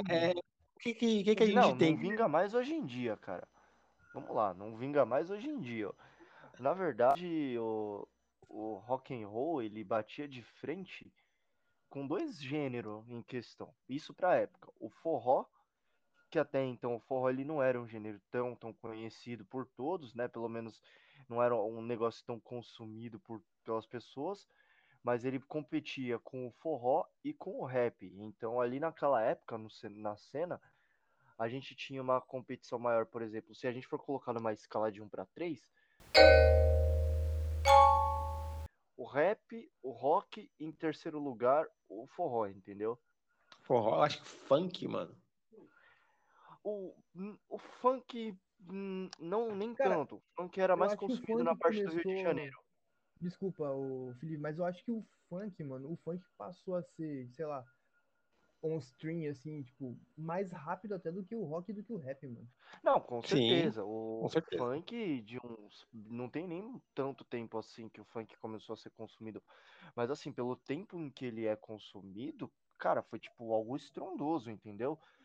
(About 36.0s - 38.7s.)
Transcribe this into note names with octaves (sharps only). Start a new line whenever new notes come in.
D#2 A#4 C5 C#5 D#5
C#5 G#5 A5 C#6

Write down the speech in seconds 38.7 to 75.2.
o rap, o rock, em terceiro lugar, o forró, entendeu? Forró, eu acho que funk, mano. O, o funk, não, nem Cara, tanto. O funk era mais consumido na parte do Rio de começou- Janeiro. Desculpa, o Felipe, mas eu acho que o funk, mano, o funk passou a ser, sei lá, on stream, assim, tipo, mais rápido até do que o rock e do que o rap, mano. Não, com Sim, certeza. O com certeza. funk de uns. Não tem nem tanto tempo assim que o funk começou a ser consumido. Mas assim, pelo tempo em que ele é consumido, cara, foi tipo algo estrondoso, entendeu?